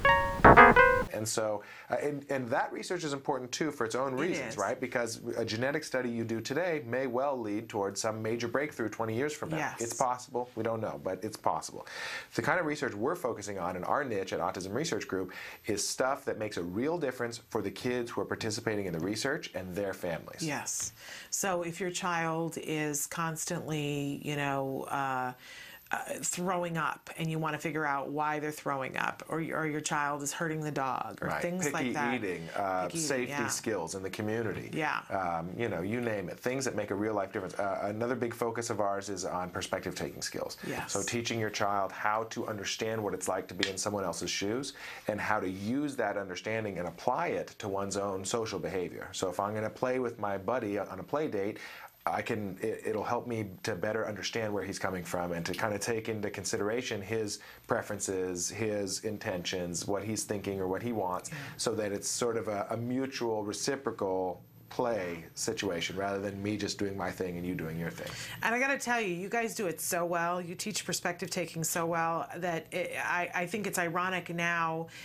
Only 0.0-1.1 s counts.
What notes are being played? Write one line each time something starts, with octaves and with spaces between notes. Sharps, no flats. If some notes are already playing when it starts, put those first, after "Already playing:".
C#5 A#5
B1 C#3 F#3 A3
A#3 B3 G#4 C5
B4 C5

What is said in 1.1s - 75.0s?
And so, uh, and, and that research is important too for its own It reasons, is. right? Because a genetic study you do today may well lead towards some major breakthrough 20 years from now. Yes. It's possible. We don't know, but it's possible. The kind of research we're focusing on in our niche at Autism Research Group is stuff that makes a real difference for the kids who are participating in the research and their families. Yes. So if your child is constantly, you know, uh, uh, throwing up and you want to figure out why they're throwing up, or, or your child is hurting the dog, or Right. things Picky like that. eating, uh, Picky eating, safety yeah. skills in the community. Yeah. Um, you know, you name it. Things that make a real life difference. Uh, another big focus of ours is on perspective taking skills. Yes. So teaching your child how to understand what it's like to be in someone else's shoes and how to use that understanding and apply it to one's own social behavior. So if I'm going to play with my buddy on a play date, I can. It, it'll help me to better understand where he's coming from and to kind of take into consideration his preferences, his intentions, what he's thinking or what he wants, so that it's sort of a, a mutual, reciprocal play situation rather than me just doing my thing and you doing your thing. And I got to tell you, you guys do it so well. You teach perspective taking so well that it, I, I think it's ironic now